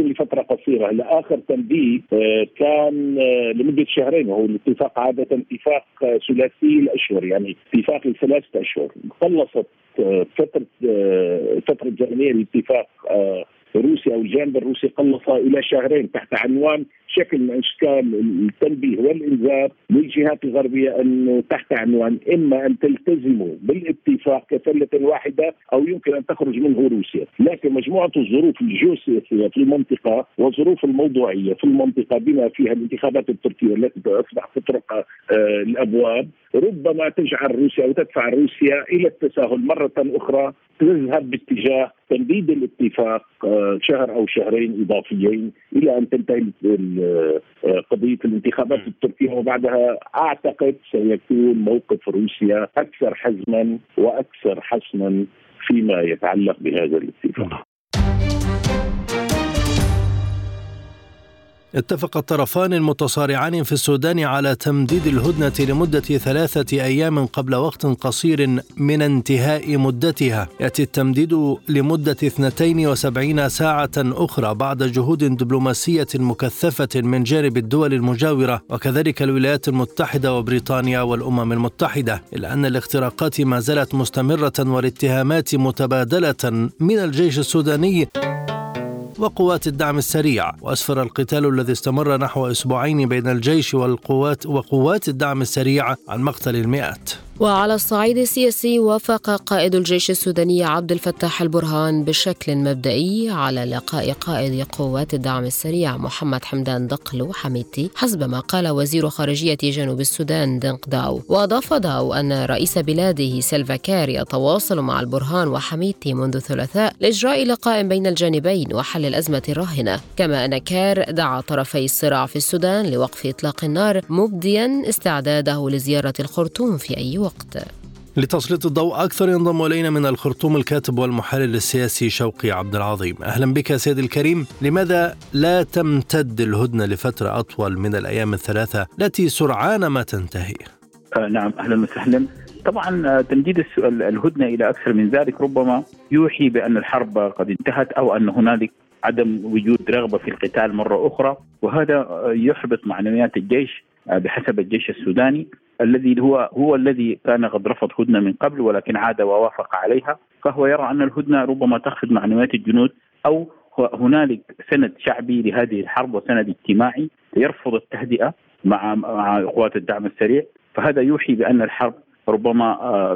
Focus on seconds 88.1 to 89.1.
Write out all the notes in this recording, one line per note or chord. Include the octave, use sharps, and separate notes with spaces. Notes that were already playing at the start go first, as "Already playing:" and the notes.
C#4
D3 D4
A3
B2